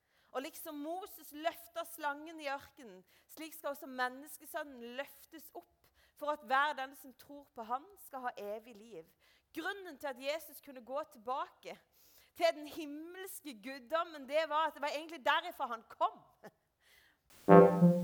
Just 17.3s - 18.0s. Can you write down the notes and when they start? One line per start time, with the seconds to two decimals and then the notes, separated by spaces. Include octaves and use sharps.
17.49 G2 F3
17.81 F3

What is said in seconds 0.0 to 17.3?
Og liksom Moses løfta slangen i ørkenen, slik skal også menneskesønnen løftes opp for at hver den som tror på ham, skal ha evig liv. Grunnen til at Jesus kunne gå tilbake til den himmelske guddommen, det var at det var egentlig derifra han kom.